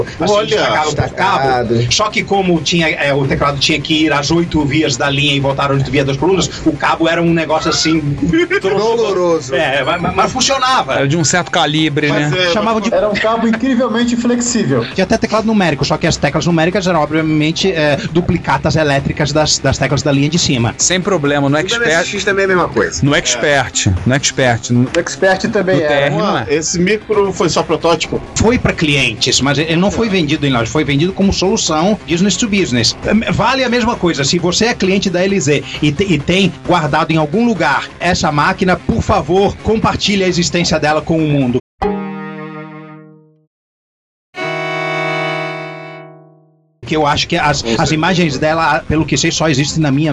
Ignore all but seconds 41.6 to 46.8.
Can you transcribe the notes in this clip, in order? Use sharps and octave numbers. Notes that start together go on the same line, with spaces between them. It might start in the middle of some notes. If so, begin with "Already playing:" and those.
D#3 G3 G4 G#4
D#3 E4 F#4